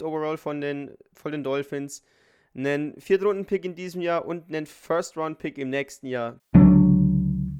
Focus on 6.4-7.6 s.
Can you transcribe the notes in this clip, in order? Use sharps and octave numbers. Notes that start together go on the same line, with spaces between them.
C#2 D3 F#3 D4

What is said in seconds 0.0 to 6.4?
Overall von den, von den Dolphins, einen Viertrunden-Pick in diesem Jahr und einen First-Round-Pick im nächsten Jahr.